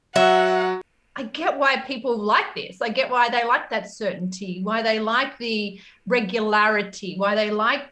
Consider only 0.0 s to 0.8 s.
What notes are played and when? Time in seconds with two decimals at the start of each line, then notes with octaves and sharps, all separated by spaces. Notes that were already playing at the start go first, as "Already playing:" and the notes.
0.16 F#3 F#4 E5 F#5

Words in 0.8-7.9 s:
I get why people like this. I get why they like that certainty, why they like the regularity, why they like